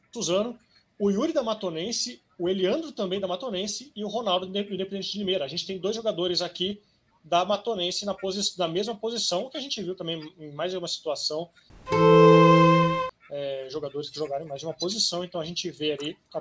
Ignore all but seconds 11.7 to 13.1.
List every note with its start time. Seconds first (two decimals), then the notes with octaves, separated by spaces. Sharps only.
11.92 E3 A4 C5